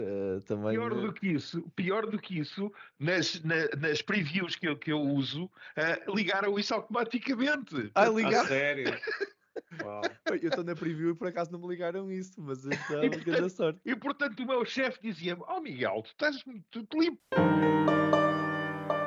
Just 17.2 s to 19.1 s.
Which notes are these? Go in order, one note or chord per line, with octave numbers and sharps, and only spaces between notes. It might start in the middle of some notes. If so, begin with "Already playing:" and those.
C5
G2 D#3 A#4
A#4
D5
D5
D5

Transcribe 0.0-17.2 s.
Uh, também, pior do que isso, pior do que isso, nas, na, nas previews que eu, que eu uso, uh, ligaram isso automaticamente. Ah, ligaram? sério? Uau. Eu estou na preview e por acaso não me ligaram isso, mas é grande sorte. E portanto o meu chefe dizia-me: Oh Miguel, tu, estás, tu, tu